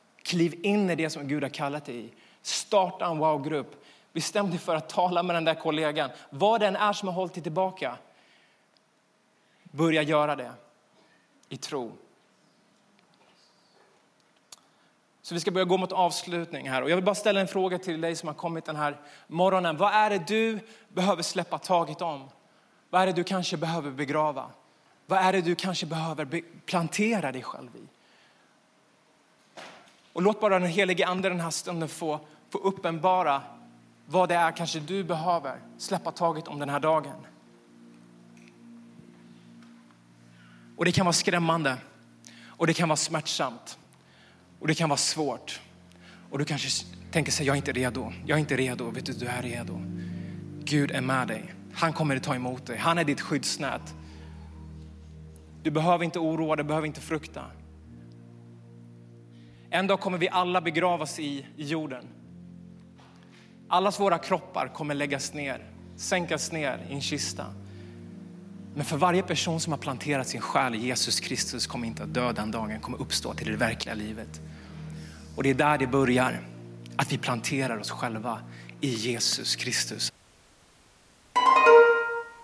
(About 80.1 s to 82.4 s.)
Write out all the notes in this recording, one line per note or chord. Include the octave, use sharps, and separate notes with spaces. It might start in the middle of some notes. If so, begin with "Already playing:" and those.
B5
C6
D#5
A#4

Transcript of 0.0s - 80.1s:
Kliv in i det som Gud har kallat dig i. Starta en wow-grupp. Bestäm dig för att tala med den där kollegan. Vad den är som har hållit dig tillbaka. Börja göra det i tro. Så vi ska börja gå mot avslutning här och jag vill bara ställa en fråga till dig som har kommit den här morgonen. Vad är det du behöver släppa taget om? Vad är det du kanske behöver begrava? Vad är det du kanske behöver plantera dig själv i? Och låt bara den helige ande den här stunden få, få uppenbara vad det är kanske du behöver släppa taget om den här dagen. Och det kan vara skrämmande och det kan vara smärtsamt och det kan vara svårt. Och du kanske tänker sig, jag är inte redo. Jag är inte redo. Vet du, du är redo. Gud är med dig. Han kommer att ta emot dig. Han är ditt skyddsnät. Du behöver inte oroa dig, behöver inte frukta. En dag kommer vi alla begravas i, jorden. Allas våra kroppar kommer läggas ner, sänkas ner i en kista. Men för varje person som har planterat sin själ i Jesus Kristus kommer inte att dö den dagen, kommer uppstå till det verkliga livet. Och det är där det börjar, att vi planterar oss själva i Jesus Kristus.